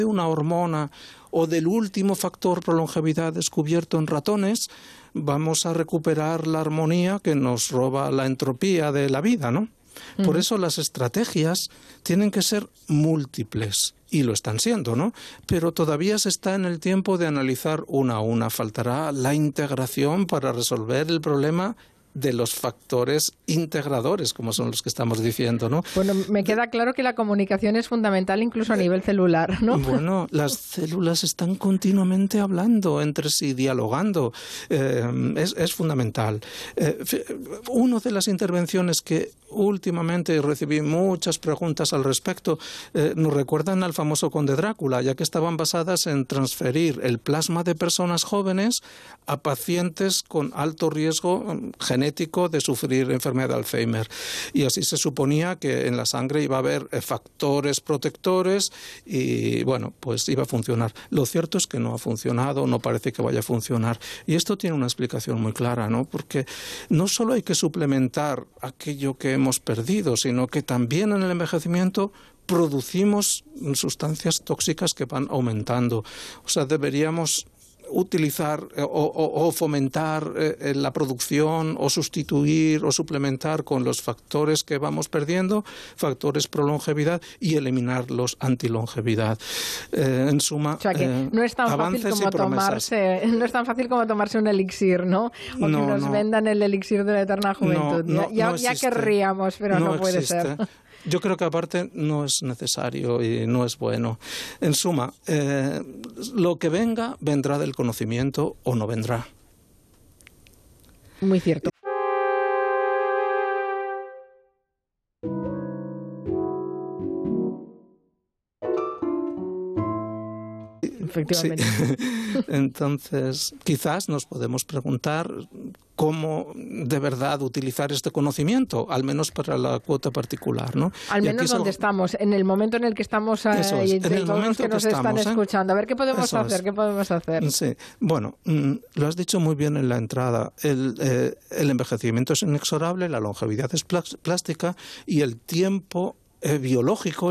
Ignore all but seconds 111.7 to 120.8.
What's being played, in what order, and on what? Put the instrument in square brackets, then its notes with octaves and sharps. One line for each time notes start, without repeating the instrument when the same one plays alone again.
[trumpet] G4 [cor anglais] G#4 [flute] C5
[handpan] C#3 G3 D#4 E4 B4
E4 C5 C#5
E4 F#4 G#4
F#3 C#4 E4
E3 F#3 G3 A3 A#3 D#4
[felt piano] F4 F#4 A4 B4 D#5
D6 E6
D4 E4 F4
F#3
A2 E4 C6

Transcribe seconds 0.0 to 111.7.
una hormona o del último factor pro longevidad descubierto en ratones vamos a recuperar la armonía que nos roba la entropía de la vida, ¿no? Por eso las estrategias tienen que ser múltiples y lo están siendo, ¿no? Pero todavía se está en el tiempo de analizar una a una. Faltará la integración para resolver el problema de los factores integradores, como son los que estamos diciendo, ¿no? Bueno, me queda claro que la comunicación es fundamental incluso a eh, nivel celular, ¿no? Bueno, las células están continuamente hablando entre sí, dialogando. Eh, es, fundamental. Eh, una de las intervenciones que últimamente recibí muchas preguntas al respecto nos recuerdan al famoso conde Drácula, ya que estaban basadas en transferir el plasma de personas jóvenes a pacientes con alto riesgo genético de sufrir enfermedad de Alzheimer. Y así se suponía que en la sangre iba a haber eh, factores protectores y, bueno, pues iba a funcionar. Lo cierto es que no ha funcionado, no parece que vaya a funcionar. Y esto tiene una explicación muy clara, ¿no? Porque no solo hay que suplementar aquello que hemos perdido, sino que también en el envejecimiento producimos sustancias tóxicas que van aumentando. O sea, deberíamos utilizar eh, o, fomentar eh, la producción o sustituir o suplementar con los factores que vamos perdiendo, factores pro longevidad y eliminar los antilongevidad. Eh, en suma, no es tan fácil como tomarse, no es tan fácil como tomarse un elixir, ¿no? O que nos vendan el elixir de la eterna juventud. ya, ya, querríamos, pero no, puede ser. Yo creo que aparte no es necesario y no es bueno. En suma, eh, lo que venga vendrá del conocimiento o no vendrá. Muy cierto,